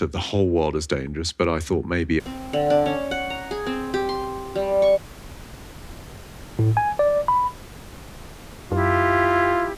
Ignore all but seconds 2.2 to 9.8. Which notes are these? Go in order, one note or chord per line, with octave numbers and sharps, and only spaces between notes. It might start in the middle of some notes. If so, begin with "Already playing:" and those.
C4
D3
D4
C#4
F#5
A#5
G#4
C4
G4
C6
G3
C#6
A2
G#5
D5
B5
F#2 E4 F4 G4